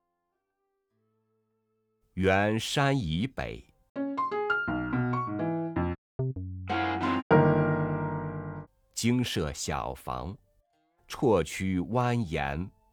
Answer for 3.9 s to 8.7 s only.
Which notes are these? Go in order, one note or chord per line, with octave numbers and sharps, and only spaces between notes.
C#4
C6
G#4
F6
B1
B2
C#6
G#2
E3
F2
C3
F#2
G#3 E4 F4 G#4 A#4 C5 F#5
E3 G#3 C4 D#4 F4 C#5
G1 D#3 A#3 A#4 F6